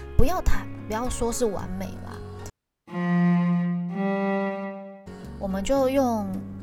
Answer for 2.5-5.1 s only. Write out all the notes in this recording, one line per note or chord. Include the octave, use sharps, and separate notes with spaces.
F3
G3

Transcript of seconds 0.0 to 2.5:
不要谈，不要说是完美啦，